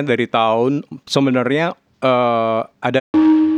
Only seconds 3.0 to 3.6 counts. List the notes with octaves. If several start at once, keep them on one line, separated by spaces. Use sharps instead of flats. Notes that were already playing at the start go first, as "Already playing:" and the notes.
D#4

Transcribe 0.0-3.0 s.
dari tahun sebenarnya eh, ada